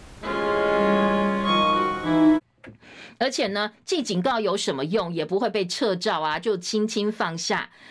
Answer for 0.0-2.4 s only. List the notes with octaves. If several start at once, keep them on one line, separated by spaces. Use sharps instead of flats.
A1 G#3 C#4 F4
G3
D#3 F3 D#5 C#6
F#4
E3 D#4 E4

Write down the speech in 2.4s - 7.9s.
而且呢，记警告有什么用？也不会被撤照啊，就轻轻放下。